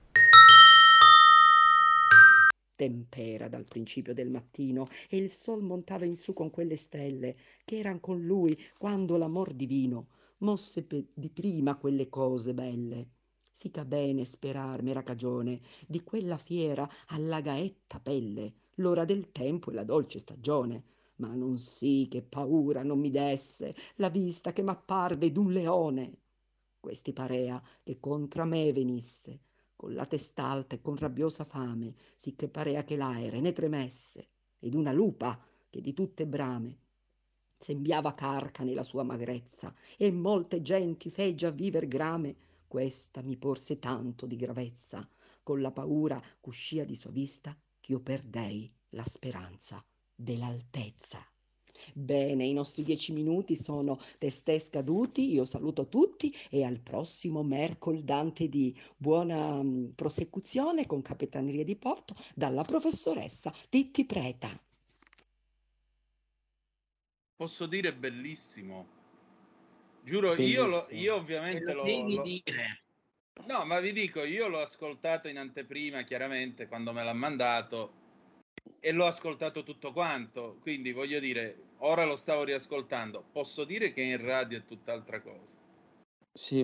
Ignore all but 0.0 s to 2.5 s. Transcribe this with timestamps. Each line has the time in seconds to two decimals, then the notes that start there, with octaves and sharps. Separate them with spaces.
0.16 A#6
0.33 E6
0.49 G7
1.02 D#6
2.11 G6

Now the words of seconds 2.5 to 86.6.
Tempera dal principio del mattino e il sol montava in su con quelle stelle che eran con lui quando l'amor divino mosse di prima quelle cose belle sica bene sperar m'era cagione di quella fiera alla gaetta pelle. L'ora del tempo e la dolce stagione ma non sì che paura non mi desse la vista che m'apparve d'un leone. Questi parea che contra me venisse con la test'alta e con rabbiosa fame sicché parea che l'aere ne tremesse ed una lupa che di tutte brame sembiava carca nella sua magrezza e molte genti fe già viver grame questa mi porse tanto di gravezza con la paura ch'uscia di sua vista ch'io perdei la speranza dell'altezza Bene, i nostri dieci minuti sono testè scaduti, io saluto tutti e al prossimo mercoledì Dante di buona um, prosecuzione con Capitaneria di Porto dalla professoressa Titti Preta. Posso dire bellissimo. Giuro, io, lo, io, ovviamente lo, devi lo... dire. No, ma vi dico, io l'ho ascoltato in anteprima, chiaramente, quando me l'ha mandato e l'ho ascoltato tutto quanto. Quindi voglio dire, ora lo stavo riascoltando. Posso dire che in radio è tutt'altra cosa. Sì,